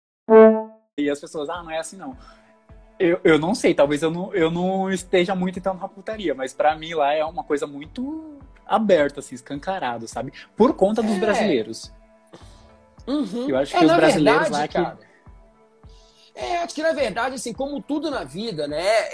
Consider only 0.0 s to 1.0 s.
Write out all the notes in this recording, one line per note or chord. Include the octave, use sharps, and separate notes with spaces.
A3